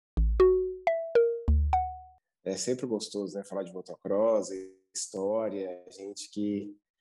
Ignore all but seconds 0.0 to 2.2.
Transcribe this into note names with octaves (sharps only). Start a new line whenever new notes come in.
A1
F#4
E5
A#4
D2
F#5